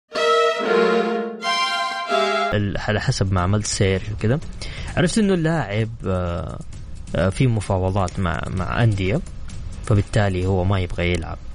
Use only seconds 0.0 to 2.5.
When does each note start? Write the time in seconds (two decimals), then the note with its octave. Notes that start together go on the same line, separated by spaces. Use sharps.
0.13 A#4 D#5 E5
0.61 F#3 G#3 A3 F4 A#4
1.42 F5 G5 C6
2.07 G#3 G4 G#4 E5 F5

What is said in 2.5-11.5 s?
على حسب ما عملت سير وكذا عرفت إنه اللاعب آه آه في مفاوضات مع مع أندية فبالتالي هو ما يبغى يلعب